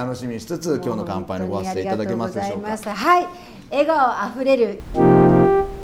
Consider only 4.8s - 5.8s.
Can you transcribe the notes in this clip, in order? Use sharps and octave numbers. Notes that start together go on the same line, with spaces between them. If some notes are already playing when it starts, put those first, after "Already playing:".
C3 F3 A#3 D#4 G4
G4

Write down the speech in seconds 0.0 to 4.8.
楽しみにしつつ今日の乾杯のご発声いただけますでしょうか。はい。笑顔あふれる。